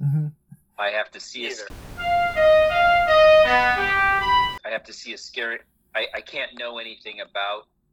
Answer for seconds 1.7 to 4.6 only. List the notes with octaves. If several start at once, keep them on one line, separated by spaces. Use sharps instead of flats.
F5
D#5
F5
D#5
B3
G4
B5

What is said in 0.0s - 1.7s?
hmm I have to see a, Either.